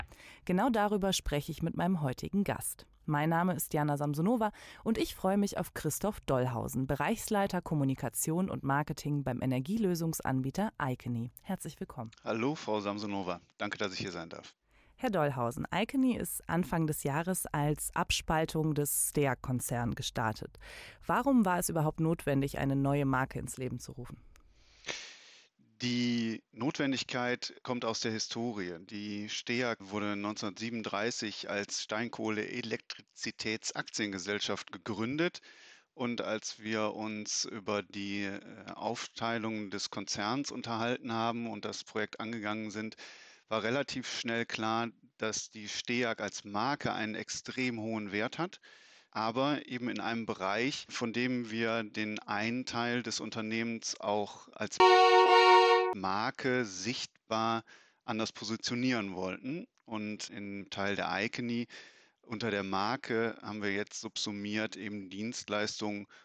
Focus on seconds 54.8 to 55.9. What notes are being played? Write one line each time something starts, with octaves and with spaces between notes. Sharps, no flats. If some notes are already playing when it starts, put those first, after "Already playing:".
Already playing: F#4 A#4
F#4 A#4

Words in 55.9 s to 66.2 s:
Marke sichtbar anders positionieren wollten. Und im Teil der Icony unter der Marke haben wir jetzt subsumiert eben Dienstleistungen